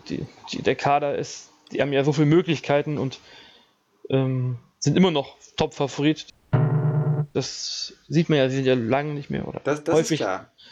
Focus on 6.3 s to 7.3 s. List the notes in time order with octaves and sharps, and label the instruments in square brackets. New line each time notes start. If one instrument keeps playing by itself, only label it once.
[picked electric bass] B2 D3 D#3